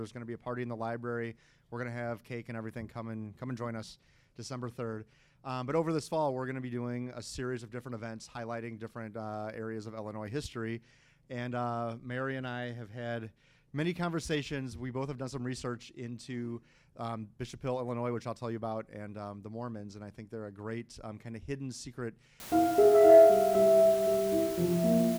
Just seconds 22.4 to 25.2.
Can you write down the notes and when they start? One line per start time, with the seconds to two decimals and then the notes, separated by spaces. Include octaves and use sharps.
22.52 E4 F5
22.78 G#4 E5
22.94 E5
23.03 E4 F5
23.29 G3
23.54 G3 E5
23.81 G3
24.06 G3
24.32 E4
24.57 F3
24.84 A#3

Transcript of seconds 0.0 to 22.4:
There's going to be a party in the library. We're going to have cake and everything. Come and come and join us December 3rd. Um, but over this fall, we're going to be doing a series of different events highlighting different uh, areas of Illinois history. And uh, Mary and I have had many conversations. We both have done some research into um, Bishop Hill, Illinois, which I'll tell you about, and um, the Mormons. And I think they're a great um, kind of hidden secret